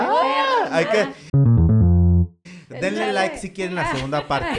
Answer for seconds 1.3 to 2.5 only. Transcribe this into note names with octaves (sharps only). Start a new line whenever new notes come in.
C#3
A#2
E2
A2
F2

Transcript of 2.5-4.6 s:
Denle like si quieren la segunda parte.